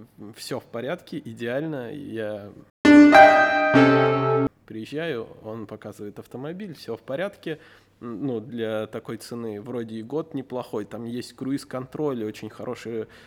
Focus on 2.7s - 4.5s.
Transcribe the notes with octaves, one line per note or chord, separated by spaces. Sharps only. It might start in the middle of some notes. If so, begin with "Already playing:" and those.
D4
D#5 E5 G5
C3 C#4 A4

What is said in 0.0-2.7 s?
все в порядке, идеально, я